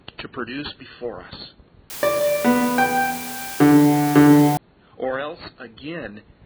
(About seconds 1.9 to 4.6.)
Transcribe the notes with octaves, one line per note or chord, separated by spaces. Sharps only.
D5
B3
G5
D3
D3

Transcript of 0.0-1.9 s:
to produce before us.